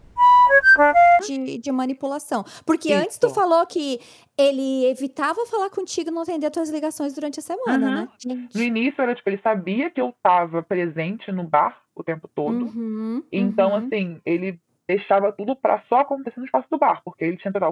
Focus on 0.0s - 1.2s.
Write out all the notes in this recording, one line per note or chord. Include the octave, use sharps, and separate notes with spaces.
B5
C#5
G6
D4
F5